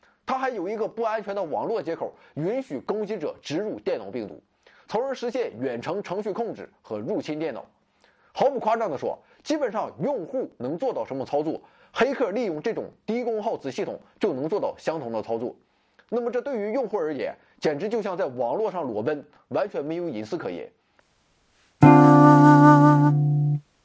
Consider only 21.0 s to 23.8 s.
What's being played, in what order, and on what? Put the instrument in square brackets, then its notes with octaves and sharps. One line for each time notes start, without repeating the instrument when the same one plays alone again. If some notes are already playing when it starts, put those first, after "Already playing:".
[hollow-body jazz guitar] D3 C4 F4 [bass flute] D4